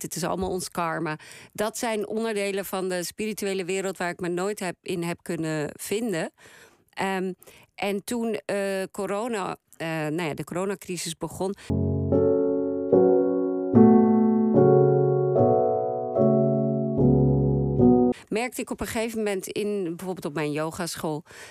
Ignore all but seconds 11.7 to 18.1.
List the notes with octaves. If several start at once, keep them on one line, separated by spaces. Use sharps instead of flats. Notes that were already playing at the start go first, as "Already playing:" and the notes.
Already playing: F#2 C#3 A3
F#3 C#4 A4
F#3 C#4 F#4 B4
B2 A3 F#4 A4
C#3 F#3 C#4 F#4 A4
B2 B3 A4 C#5 E5
C#3 A3 F#4 C#5 E5
C#2 C#3 F#3 B3
B2 F#3 B3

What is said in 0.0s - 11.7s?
Het is allemaal ons karma. Dat zijn onderdelen van de spirituele wereld waar ik me nooit heb, in heb kunnen vinden. Um, en toen uh, corona uh, nou ja, de coronacrisis begon,